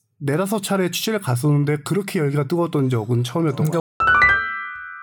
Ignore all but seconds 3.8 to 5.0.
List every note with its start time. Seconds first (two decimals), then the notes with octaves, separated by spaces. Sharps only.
4.00 E6
4.07 F#6
4.15 D6
4.22 B6
4.29 G6